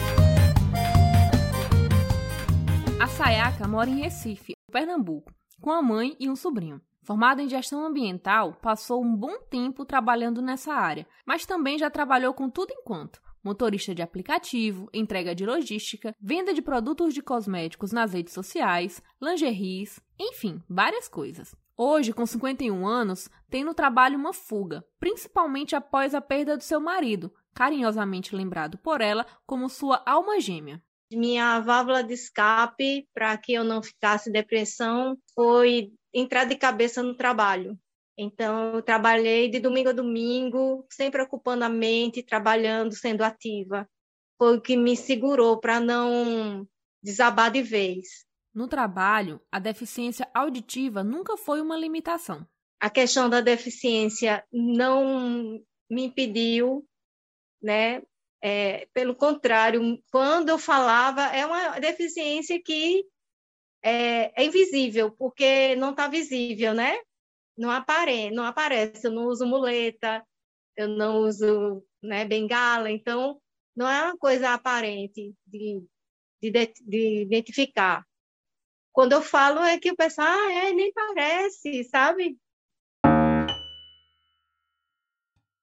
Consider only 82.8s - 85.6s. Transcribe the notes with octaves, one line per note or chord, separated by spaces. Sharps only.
D#2
F#7